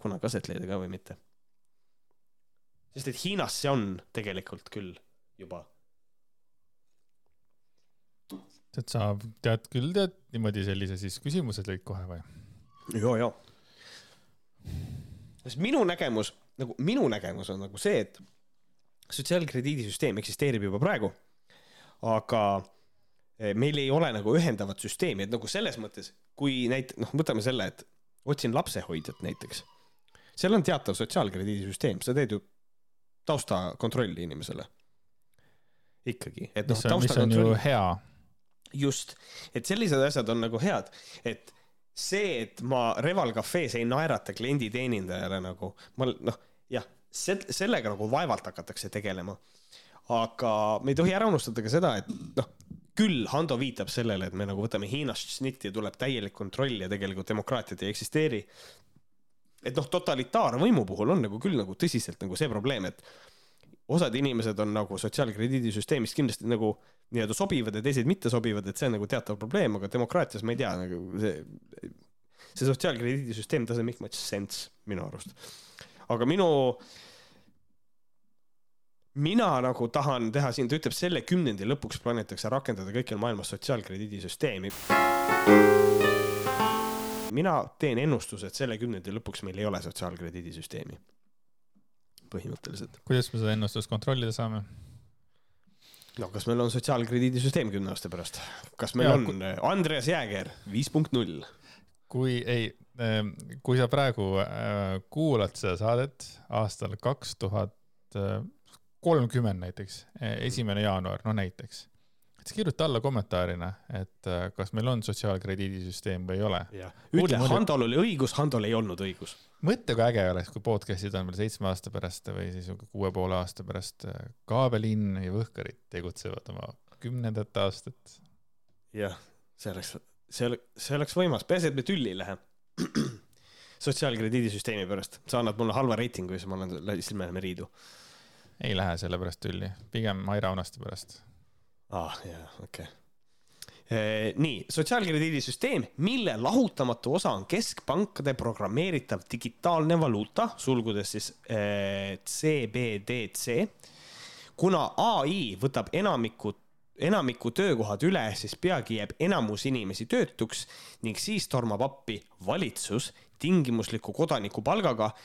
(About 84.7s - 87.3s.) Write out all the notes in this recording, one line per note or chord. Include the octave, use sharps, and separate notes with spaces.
C#4 F4 E5
F#4 A4
G#2 G4 C5
D5 D#5
C4
A3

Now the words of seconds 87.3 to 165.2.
mina teen ennustuse, et selle kümnendi lõpuks meil ei ole sotsiaalkrediidisüsteemi. põhimõtteliselt. kuidas me seda ennustust kontrollida saame? No kas meil on sotsiaalkrediidisüsteem kümne aasta pärast, kas meil ja, on kui... Andreas Jääger viis punkt null? kui ei, ähm, kui sa praegu äh, kuulad seda saadet aastal kaks tuhat kolmkümmend näiteks, e, esimene jaanuar, no näiteks siis kirjuta alla kommentaarina, et äh, kas meil on sotsiaalkrediidisüsteem või ei ole. ütle, Handol oli õigus, Handol ei olnud õigus. mõtle, kui äge oleks, kui podcast'id on veel seitsme aasta pärast või siis kuue poole aasta pärast. Äh, Kaabelinn ja Võhkarid tegutsevad oma kümnendat aastat. jah, see oleks, see oleks, see oleks võimas, peaasi, et me tülli ei lähe sotsiaalkrediidisüsteemi pärast, sa annad mulle halva reitingu ja siis ma olen, siis me läheme riidu. ei lähe selle pärast tülli, pigem Aira Aunaste pärast ah, jaa, okei okay. Eh, nii, sotsiaalkrediidisüsteem, mille lahutamatu osa on keskpankade programmeeritav digitaalne valuuta, sulgudes siis eh, CBDC. kuna ai võtab enamiku, enamiku töökohad üle, siis peagi jääb enamus inimesi töötuks ning siis tormab appi valitsus tingimusliku kodanikupalgaga.